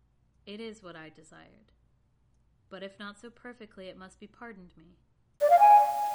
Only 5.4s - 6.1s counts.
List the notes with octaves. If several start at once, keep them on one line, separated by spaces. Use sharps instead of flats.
D5
F5
G#5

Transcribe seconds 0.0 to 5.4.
it is what I desired. But if not so perfectly, it must be pardoned me.